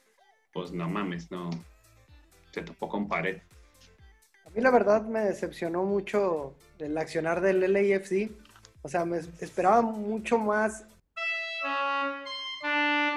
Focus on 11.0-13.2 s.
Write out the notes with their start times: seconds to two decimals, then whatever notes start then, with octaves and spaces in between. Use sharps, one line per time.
11.17 E5
11.63 C#4
12.25 C6
12.62 D4